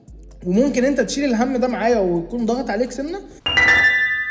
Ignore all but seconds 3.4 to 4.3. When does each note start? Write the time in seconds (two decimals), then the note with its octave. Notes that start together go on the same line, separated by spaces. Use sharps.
3.46 F7
3.57 B6
3.68 A6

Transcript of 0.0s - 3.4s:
وممكن أنت تشيل الهم ده معايا ويكون ضاغط عليك سنه